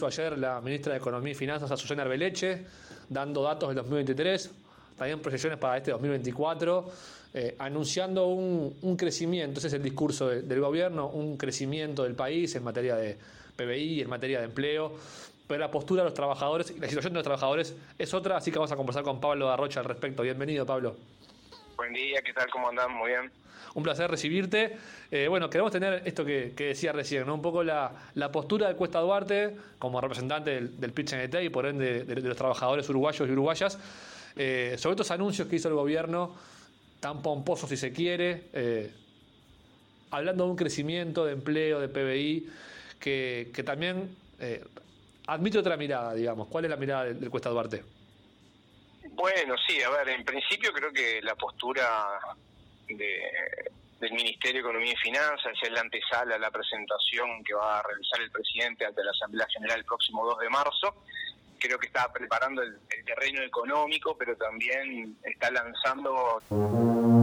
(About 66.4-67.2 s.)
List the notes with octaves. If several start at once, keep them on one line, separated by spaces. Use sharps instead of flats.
G#2
A#2